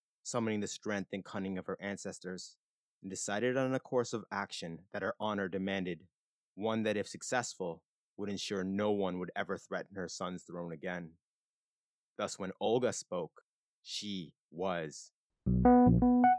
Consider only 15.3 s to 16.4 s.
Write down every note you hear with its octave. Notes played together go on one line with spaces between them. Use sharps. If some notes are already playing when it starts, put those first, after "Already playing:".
B1
B3
A#1
B3
F#5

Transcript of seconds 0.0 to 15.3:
summoning the strength and cunning of her ancestors, and decided on a course of action that her honor demanded one that, if successful, would ensure no one would ever threaten her son's throne again. Thus, when Olga spoke, she was